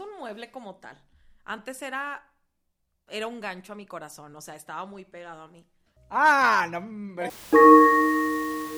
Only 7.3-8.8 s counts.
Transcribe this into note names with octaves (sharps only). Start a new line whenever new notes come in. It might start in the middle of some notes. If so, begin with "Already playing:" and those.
D#4 A#4 C#6 A#6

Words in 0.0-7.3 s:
un mueble como tal. Antes era. Era un gancho a mi corazón. O sea, estaba muy pegado a mí. ah, no, hombre.